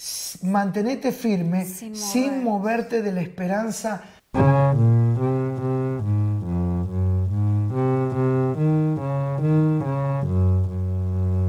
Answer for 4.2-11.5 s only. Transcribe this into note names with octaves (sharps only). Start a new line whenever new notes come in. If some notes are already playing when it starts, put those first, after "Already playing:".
C#3
A#2
C3
C3
G#2
F2
F#2
G#2
C3
C3
D#3
C#3
D#3
C#3
F#2
F#2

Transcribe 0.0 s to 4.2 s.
mantenete firme sin, moverte de la esperanza